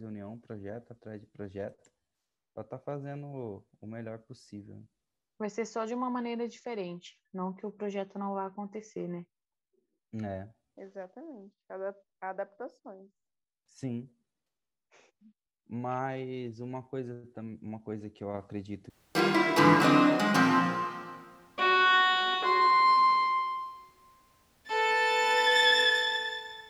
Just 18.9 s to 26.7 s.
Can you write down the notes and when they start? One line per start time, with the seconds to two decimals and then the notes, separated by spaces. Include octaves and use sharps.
19.15 G3 A#3 E4 F4
19.34 E4
19.56 F2 G#2 D3 E3 F3
19.80 F#3 C4 D4 D#5
20.19 G#3
20.34 A#2 F3 C4
21.58 F#4
22.44 C6
24.69 A4 B4 A6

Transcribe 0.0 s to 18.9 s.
reunião, projeto atrás de projeto, para estar tá fazendo o melhor possível. Vai ser só de uma maneira diferente, não que o projeto não vá acontecer, né? É. Exatamente. Adap adaptações. Sim. Mas uma coisa, uma coisa que eu acredito